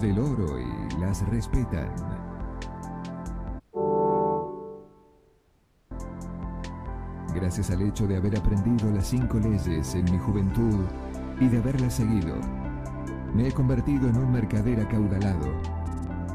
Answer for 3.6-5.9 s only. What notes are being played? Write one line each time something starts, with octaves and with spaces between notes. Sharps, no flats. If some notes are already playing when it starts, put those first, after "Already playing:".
E2 D3 G3 F#4 A4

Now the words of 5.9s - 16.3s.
Gracias al hecho de haber aprendido las cinco leyes en mi juventud y de haberlas seguido, me he convertido en un mercader acaudalado.